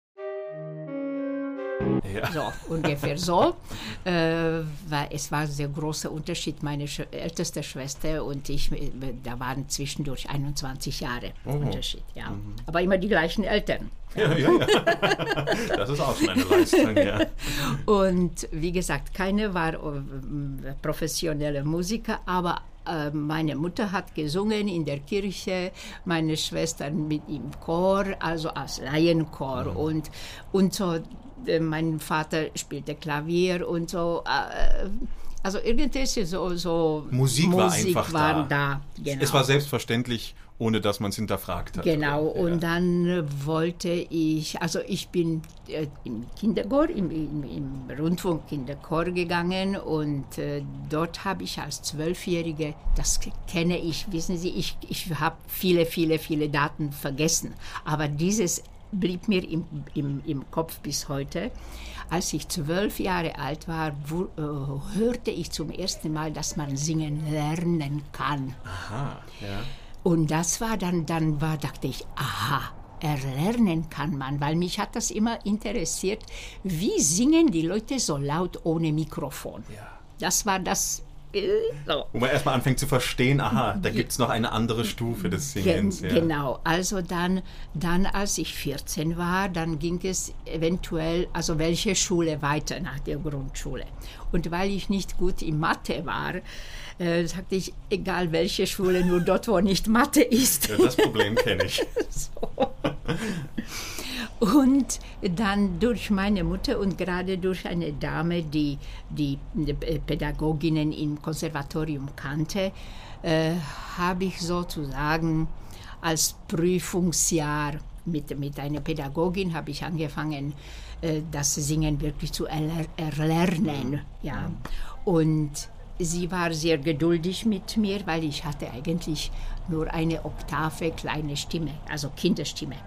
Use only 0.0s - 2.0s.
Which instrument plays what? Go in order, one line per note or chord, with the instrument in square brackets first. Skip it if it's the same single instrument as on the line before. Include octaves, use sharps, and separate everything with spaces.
[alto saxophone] G4 [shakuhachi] D#5
[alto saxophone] D#3
C#4
[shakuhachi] C5
[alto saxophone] G4 [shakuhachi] C5
[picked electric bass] C2 [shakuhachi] G#4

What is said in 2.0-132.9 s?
Ja. So, ungefähr so. Äh, weil es war ein sehr großer Unterschied. Meine Sch älteste Schwester und ich, äh, da waren zwischendurch 21 Jahre Oh. Unterschied. Ja. Aber immer die gleichen Eltern. Ja, ja, ja. Das ist auch schon eine Leistung, ja. Und wie gesagt, keine war äh, professionelle Musiker, aber äh, meine Mutter hat gesungen in der Kirche, meine Schwestern mit im Chor, also als Laienchor und, und so. äh, Mein Vater spielte Klavier und so. Also irgendwelche so, so Musik war einfach waren da. da. Genau. Es war selbstverständlich, ohne dass man es hinterfragt hat. Genau, oder? und Ja. dann wollte ich, also ich bin äh, im Kinderchor, im, im, im Rundfunkkinderchor gegangen und äh, dort habe ich als Zwölfjährige, das kenne ich, wissen Sie, ich, ich habe viele, viele, viele Daten vergessen, aber dieses blieb mir im, im, im Kopf bis heute. Als ich zwölf Jahre alt war, wo, äh, hörte ich zum ersten Mal, dass man singen lernen kann. Aha, ja. Und das war dann, dann war, dachte ich, aha, erlernen kann man, weil mich hat das immer interessiert, wie singen die Leute so laut ohne Mikrofon. Ja. Das war das. So. Wo man erstmal anfängt zu verstehen, aha, da gibt es noch eine andere Stufe des Singens. Gen ja. Genau, also dann, dann, als ich 14 war, dann ging es eventuell, also welche Schule weiter nach der Grundschule. Und weil ich nicht gut in Mathe war, äh, sagte ich, egal welche Schule, nur dort, wo nicht Mathe ist. Ja, das Problem kenne ich. Und dann durch meine Mutter und gerade durch eine Dame, die die Pädagoginnen im Konservatorium kannte, äh, habe ich sozusagen als Prüfungsjahr mit, mit einer Pädagogin habe ich angefangen, äh, das Singen wirklich zu erler erlernen. Ja. Und sie war sehr geduldig mit mir, weil ich hatte eigentlich nur eine Oktave kleine Stimme, also Kinderstimme.